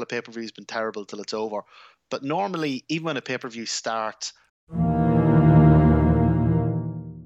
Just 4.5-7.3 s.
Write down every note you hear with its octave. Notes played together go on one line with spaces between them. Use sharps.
D#2 A#2 E3 A#3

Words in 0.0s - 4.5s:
a pay-per-view's been terrible till it's over but normally even when a pay-per-view starts